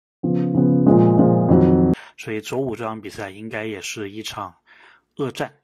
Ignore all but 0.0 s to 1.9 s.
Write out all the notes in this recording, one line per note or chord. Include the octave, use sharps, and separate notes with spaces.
C#3 F3 B3
C#3 F3 B3
A#2 F3 G#3
A#2 F3 G#3
F2 D#3 F#3